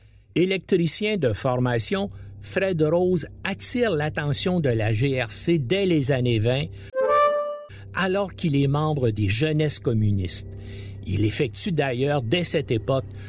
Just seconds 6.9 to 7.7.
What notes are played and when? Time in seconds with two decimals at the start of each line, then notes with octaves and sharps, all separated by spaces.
6.95 C5
7.01 A4
7.07 D5